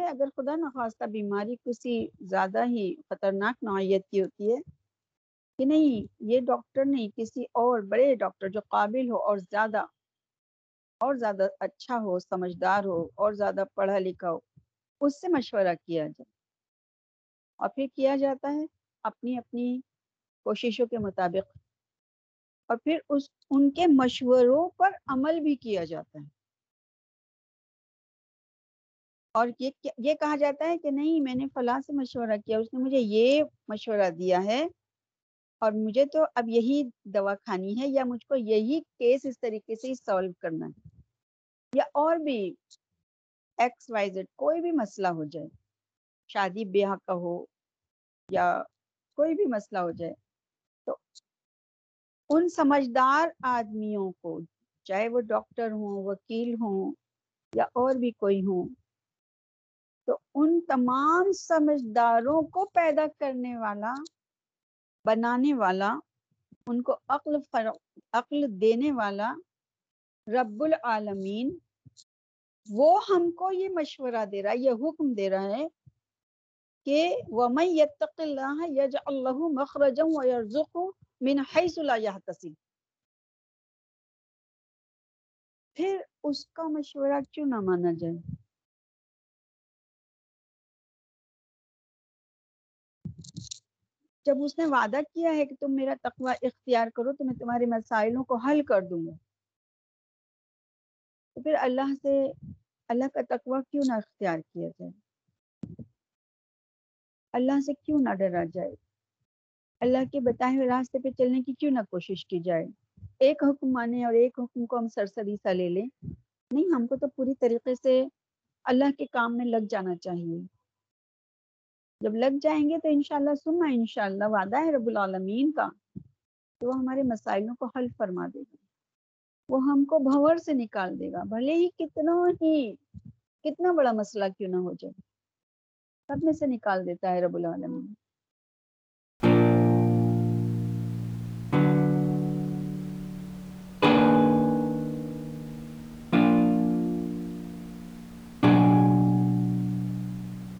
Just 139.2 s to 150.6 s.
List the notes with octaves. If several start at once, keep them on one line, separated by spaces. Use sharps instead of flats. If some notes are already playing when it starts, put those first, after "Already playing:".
A#2 F3 A#3 D4
D3 F#3 B3
D#3 A#3 D4 G#4 B4
F3 A#3 D4 F4
B2 F#3 D4 G#4